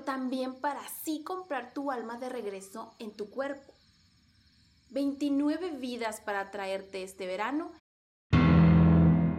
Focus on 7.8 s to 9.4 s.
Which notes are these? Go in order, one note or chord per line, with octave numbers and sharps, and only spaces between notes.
E2 G#2 C3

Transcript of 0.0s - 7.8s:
también para así comprar tu alma de regreso en tu cuerpo. 29 vidas para traerte este verano